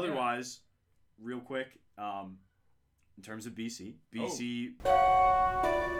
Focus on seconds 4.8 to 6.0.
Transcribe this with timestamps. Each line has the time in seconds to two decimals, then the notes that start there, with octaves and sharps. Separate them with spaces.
4.85 F#4 C#5 F5 F#5
5.63 F4 D5 E5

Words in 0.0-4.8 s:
Otherwise, real quick, um, in terms of BC, BC Oh.